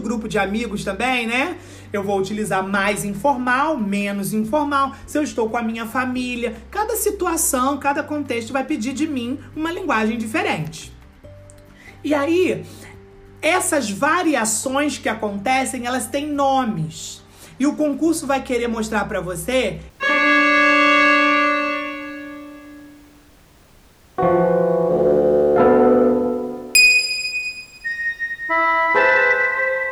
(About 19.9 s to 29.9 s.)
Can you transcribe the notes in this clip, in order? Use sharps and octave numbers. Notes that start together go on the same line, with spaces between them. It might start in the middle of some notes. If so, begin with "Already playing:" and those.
D4 C#5
E3 F3 F#4
D2
B3 A4 F5
D#7
A#6
E4 B6
G#4 B4 C5 A5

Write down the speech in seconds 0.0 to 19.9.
grupo de amigos também, né? Eu vou utilizar mais informal, menos informal. Se eu estou com a minha família, cada situação, cada contexto vai pedir de mim uma linguagem diferente. E aí, essas variações que acontecem, elas têm nomes. E o concurso vai querer mostrar para você